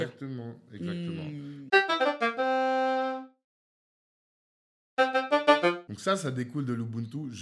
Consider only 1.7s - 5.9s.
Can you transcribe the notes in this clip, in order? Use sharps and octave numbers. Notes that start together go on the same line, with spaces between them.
G4
E4
C4
D4
A#3
C4
C4
C4
D4
D4
F3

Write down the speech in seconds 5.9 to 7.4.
Donc ça, ça découle de l'Ubuntu.